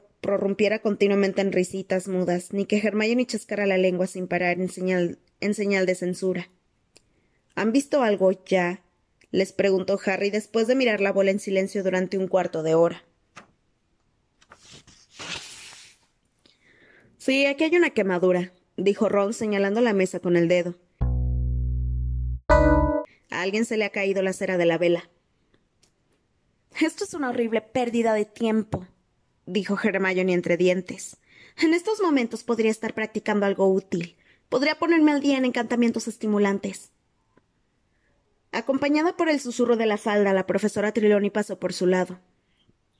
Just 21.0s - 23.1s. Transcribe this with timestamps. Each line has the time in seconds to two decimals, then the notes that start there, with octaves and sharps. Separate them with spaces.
21.01 B1
22.50 G#1 C#2 D4 D#4 B4